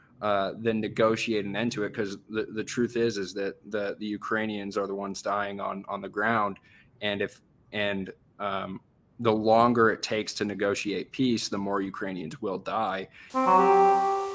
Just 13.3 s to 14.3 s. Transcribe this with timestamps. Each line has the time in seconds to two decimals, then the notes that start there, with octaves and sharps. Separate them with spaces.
13.35 C4
13.47 F#3
13.58 G4